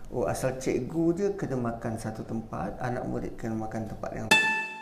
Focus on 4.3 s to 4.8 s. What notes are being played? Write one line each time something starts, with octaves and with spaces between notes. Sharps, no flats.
A5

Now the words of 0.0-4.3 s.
oh asal cikgu je kena makan satu tempat anak murid kena makan tempat yang